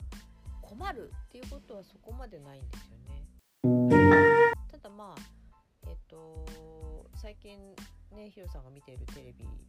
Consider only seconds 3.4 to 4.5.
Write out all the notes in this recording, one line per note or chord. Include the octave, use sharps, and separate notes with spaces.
B2
F#1 G2 A#4
A6 A#6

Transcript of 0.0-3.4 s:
困るっていうことはそこまでないんですよね。